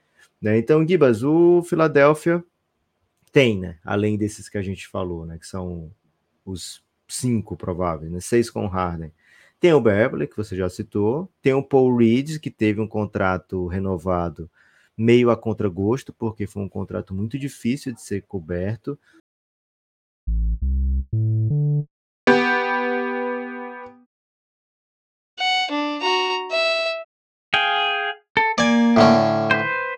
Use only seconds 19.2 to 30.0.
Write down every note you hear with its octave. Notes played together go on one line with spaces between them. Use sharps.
A1
C2
A2
D3
B3 G4
F#5
D4
F#4 A#5
E5
G#4 F5 G5
A4
A#3 D5 G#5
A2 D3 C#4
B4 C5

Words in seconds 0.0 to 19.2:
Né? Então, Gibas, o Philadelphia tem, né? Além desses que a gente falou, né? Que são os cinco prováveis, né? Seis com Harden. Tem o Beverly, que você já citou. Tem o Paul Reed, que teve um contrato renovado meio a contragosto, porque foi um contrato muito difícil de ser coberto.